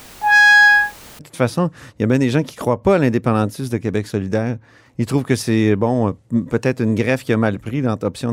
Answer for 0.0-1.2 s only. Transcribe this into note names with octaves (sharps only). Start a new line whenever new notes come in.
G#5